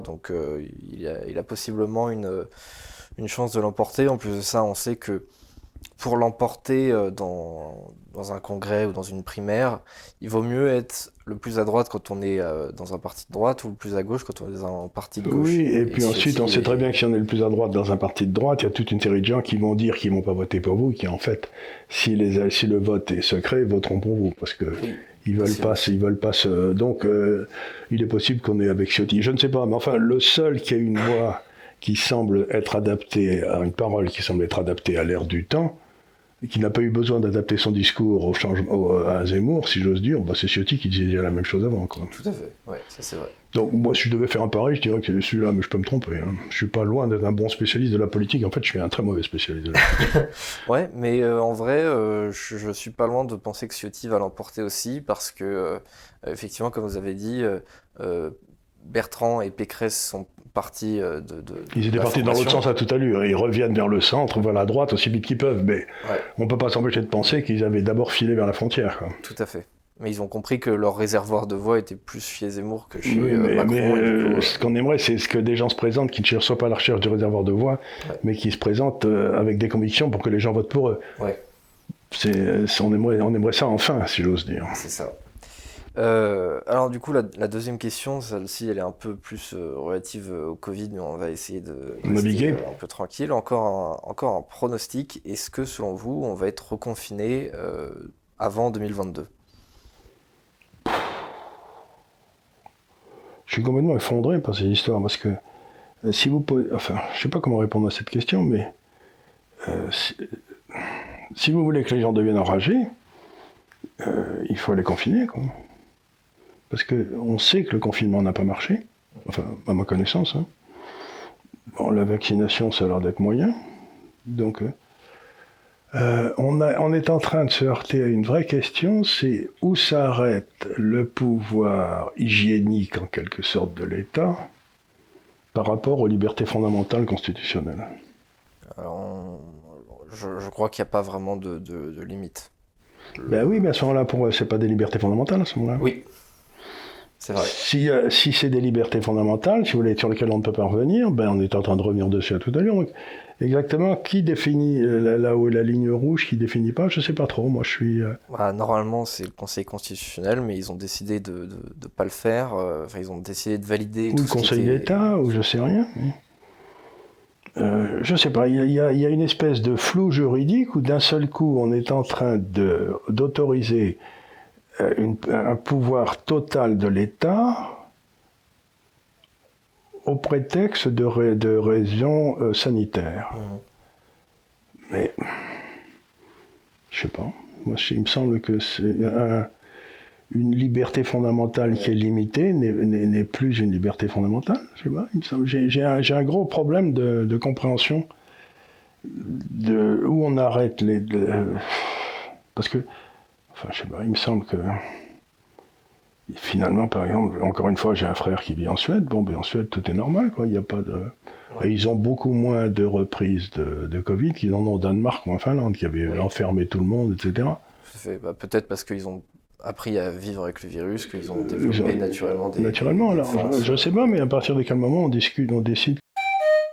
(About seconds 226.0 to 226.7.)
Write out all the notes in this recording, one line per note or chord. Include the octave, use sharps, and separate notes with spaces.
G5
D#5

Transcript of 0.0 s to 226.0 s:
Donc il, a, possiblement une, une chance de l'emporter. En plus de ça, on sait que pour l'emporter dans, dans un congrès ou dans une primaire, il vaut mieux être le plus à droite quand on est euh, dans un parti de droite ou le plus à gauche quand on est dans un parti de gauche. Oui, et, puis ensuite, on sait très bien que si on est le plus à droite dans un parti de droite, il y a toute une série de gens qui vont dire qu'ils vont pas voter pour vous, qui en fait, si, les, si le vote est secret, voteront pour vous, parce que ils veulent pas, ils veulent pas se. Donc, euh, il est possible qu'on ait avec Ciotti. Je ne sais pas, mais enfin, le seul qui a une voix qui semble être adaptée à une parole qui semble être adaptée à l'ère du temps, et qui n'a pas eu besoin d'adapter son discours au changement, à Zemmour, si j'ose dire, bah c'est Ciotti qui disait déjà la même chose avant. Quoi. Tout à fait, ouais, ça c'est vrai. Donc moi, si je devais faire un pari, je dirais que c'est celui-là, mais je peux me tromper. Hein. Je suis pas loin d'être un bon spécialiste de la politique. En fait, je suis un très mauvais spécialiste de la politique. ouais, mais euh, en vrai, euh, je, je, suis pas loin de penser que Ciotti va l'emporter aussi, parce que, euh, effectivement, comme vous avez dit, Bertrand et Pécresse sont partis euh, de, Ils étaient partis dans l'autre sens à toute allure. Ils reviennent vers le centre, vers la droite aussi vite qu'ils peuvent. Mais on ne peut pas s'empêcher de penser qu'ils avaient d'abord filé vers la frontière. Tout à fait. Mais ils ont compris que leur réservoir de voix était plus chez Zemmour que chez oui, euh, mais, euh, ce qu'on aimerait, c'est ce que des gens se présentent qui ne soient pas à la recherche du réservoir de voix, mais qui se présentent avec des convictions pour que les gens votent pour eux. Ouais. on, aimerait, on aimerait ça enfin, si j'ose dire. C'est ça. Euh, alors du coup, la, deuxième question, celle-ci, elle est un peu plus euh, relative euh, au Covid, mais on va essayer de naviguer un peu tranquille. Encore un, encore un pronostic. Est-ce que selon vous, on va être reconfiné avant 2022 Je suis complètement effondré par cette histoire parce que si vous posez, enfin, je sais pas comment répondre à cette question, mais si, si, vous voulez que les gens deviennent enragés, il faut les confiner, quoi. Parce qu'on sait que le confinement n'a pas marché, enfin, à ma connaissance. Hein. Bon, la vaccination, ça a l'air d'être moyen. Donc, euh, euh, on, on, est en train de se heurter à une vraie question, c'est où s'arrête le pouvoir hygiénique, en quelque sorte, de l'État par rapport aux libertés fondamentales constitutionnelles? Alors, je, crois qu'il n'y a pas vraiment de, limite. Ben oui, mais à ce moment-là, pour c'est pas des libertés fondamentales à ce moment-là. Oui, si, euh, si c'est des libertés fondamentales, si vous voulez, sur lesquelles on ne peut pas revenir, ben on est en train de revenir dessus à tout à l'heure. Exactement, qui définit euh, là où la ligne rouge, qui définit pas, je sais pas trop. Moi, je suis. Euh, bah, normalement, c'est le Conseil constitutionnel, mais ils ont décidé de ne pas le faire. enfin, ils ont décidé de valider. Ou le Conseil d'État, ou je sais rien. Euh, je sais pas, il y, a, y, a, une espèce de flou juridique où d'un seul coup on est en train d'autoriser euh, un pouvoir total de l'État au prétexte de, de raisons euh, sanitaires. Mmh. Mais, je sais pas, moi il me semble que c'est une liberté fondamentale qui est limitée n'est plus une liberté fondamentale. J'ai un, un, gros problème de, de, compréhension de où on arrête les. parce que, enfin, je sais pas, il me semble que finalement, par exemple, encore une fois, j'ai un frère qui vit en Suède. Bon, ben en Suède, tout est normal, quoi. Il n'y a pas de. Et ils ont beaucoup moins de reprises de, de Covid qu'ils en ont au Danemark ou en Finlande, qui avait enfermé tout le monde, etc. Bah, peut-être parce qu'ils ont appris à vivre avec le virus, qu'ils ont développé naturellement des. Naturellement, alors, je sais pas, mais à partir de quel moment on discute, on décide